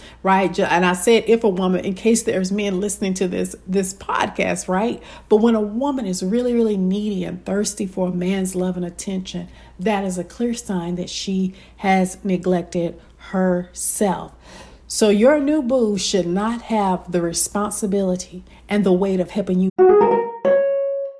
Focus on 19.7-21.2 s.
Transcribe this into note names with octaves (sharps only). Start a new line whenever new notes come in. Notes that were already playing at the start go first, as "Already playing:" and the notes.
F#4
G#4
A#4
A#4
C#5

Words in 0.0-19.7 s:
right? And I said if a woman, in case there's men listening to this this podcast, right? But when a woman is really, really needy and thirsty for a man's love and attention, that is a clear sign that she has neglected herself. So your new boo should not have the responsibility and the weight of helping you